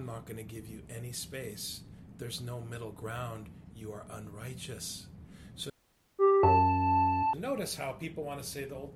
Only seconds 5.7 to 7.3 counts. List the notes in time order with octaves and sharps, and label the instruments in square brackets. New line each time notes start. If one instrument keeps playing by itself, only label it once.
[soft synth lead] G4
[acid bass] F#2 [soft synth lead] A5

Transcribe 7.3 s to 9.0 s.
notice how people want to say the Old